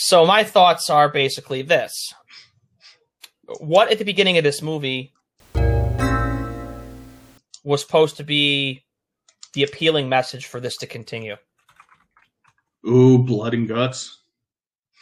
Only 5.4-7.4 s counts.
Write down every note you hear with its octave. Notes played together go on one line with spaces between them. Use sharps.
C2 F#2 A#2
A1 A#2 C4 C#4 E6 B6